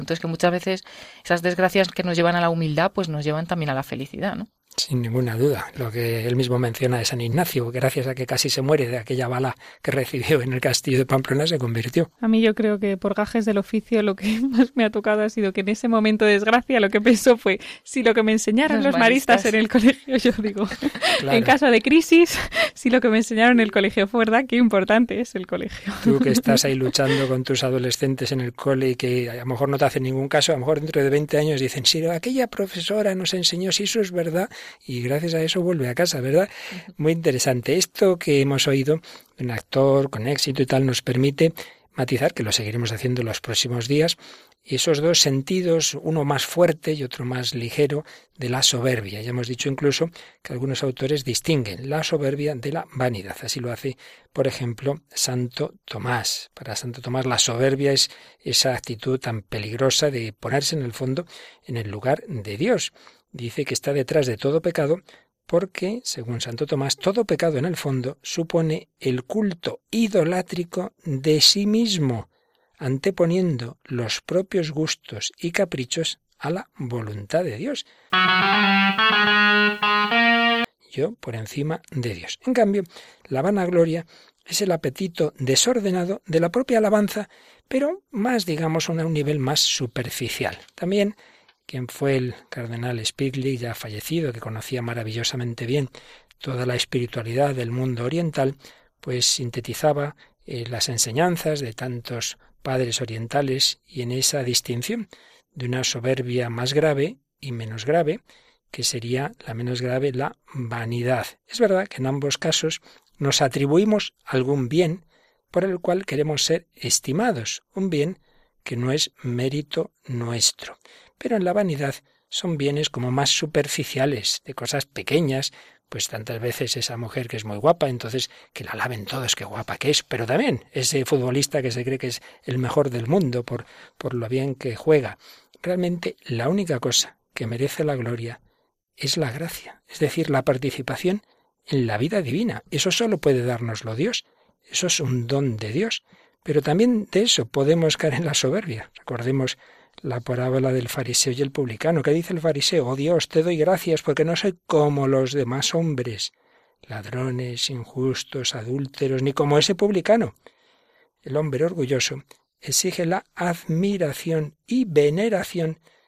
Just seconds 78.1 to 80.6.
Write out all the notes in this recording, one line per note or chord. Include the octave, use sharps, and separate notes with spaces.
F#3
F#3
G3
G#3
G3
A3
G#3
G#3
G#3
A#3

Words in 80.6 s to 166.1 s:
yo por encima de Dios. En cambio, la vanagloria es el apetito desordenado de la propia alabanza, pero más, digamos, a un nivel más superficial. También quien fue el cardenal Spigli, ya fallecido, que conocía maravillosamente bien toda la espiritualidad del mundo oriental, pues sintetizaba eh, las enseñanzas de tantos padres orientales y en esa distinción de una soberbia más grave y menos grave, que sería la menos grave la vanidad. Es verdad que en ambos casos nos atribuimos algún bien por el cual queremos ser estimados, un bien que no es mérito nuestro. Pero en la vanidad son bienes como más superficiales, de cosas pequeñas, pues tantas veces esa mujer que es muy guapa, entonces que la alaben todos, qué guapa que es, pero también ese futbolista que se cree que es el mejor del mundo por, por lo bien que juega. Realmente la única cosa que merece la gloria es la gracia, es decir, la participación en la vida divina. Eso solo puede dárnoslo Dios, eso es un don de Dios. Pero también de eso podemos caer en la soberbia. Recordemos la parábola del fariseo y el publicano. ¿Qué dice el fariseo? Oh Dios, te doy gracias porque no soy como los demás hombres, ladrones, injustos, adúlteros, ni como ese publicano. El hombre orgulloso exige la admiración y veneración